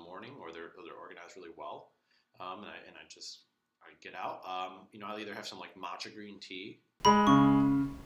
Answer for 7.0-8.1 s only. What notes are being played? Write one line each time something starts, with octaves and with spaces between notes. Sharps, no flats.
G#3 B5
C#3 C#6